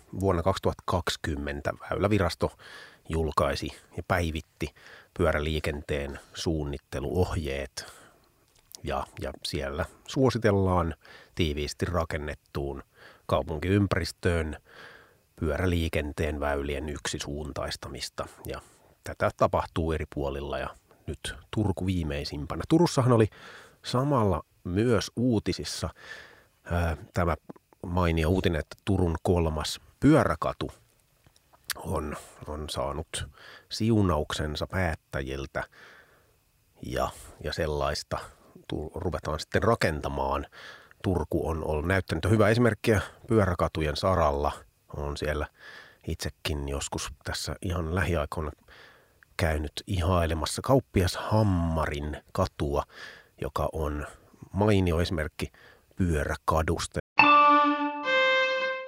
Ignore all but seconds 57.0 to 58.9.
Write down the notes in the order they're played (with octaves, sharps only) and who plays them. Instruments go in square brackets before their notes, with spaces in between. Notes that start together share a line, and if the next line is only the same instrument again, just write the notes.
[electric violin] D4 [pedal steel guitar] A5 D6
[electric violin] C5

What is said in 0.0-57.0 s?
Vuonna 2020 Väylävirasto julkaisi ja päivitti pyöräliikenteen suunnitteluohjeet ja, ja siellä suositellaan tiiviisti rakennettuun kaupunkiympäristöön pyöräliikenteen väylien yksisuuntaistamista ja tätä tapahtuu eri puolilla ja nyt Turku viimeisimpänä. Turussahan oli samalla myös uutisissa ää, tämä mainio uutinen, että Turun kolmas pyöräkatu on, on saanut siunauksensa päättäjiltä ja, ja sellaista ruvetaan sitten rakentamaan. Turku on ollut näyttänyt hyvää esimerkkiä pyöräkatujen saralla. On siellä itsekin joskus tässä ihan lähiaikoina käynyt ihailemassa kauppias Hammarin katua, joka on mainio esimerkki pyöräkadusta.